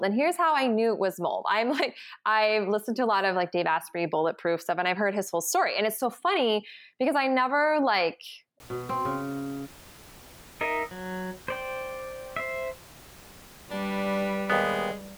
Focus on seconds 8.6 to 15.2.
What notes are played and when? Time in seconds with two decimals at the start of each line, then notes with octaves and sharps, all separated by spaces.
8.70 B2
8.89 C4
9.05 C#3
10.61 D#4 A#4 D#5 E5
10.91 F#3
11.48 C5 D5 G5
12.36 C5 E5
13.71 G3 D4 B4
14.50 D#2 G#3 B3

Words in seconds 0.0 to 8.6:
And here's how I knew it was mold. I'm like, I've listened to a lot of like Dave Asprey bulletproof stuff and I've heard his whole story. And it's so funny because I never like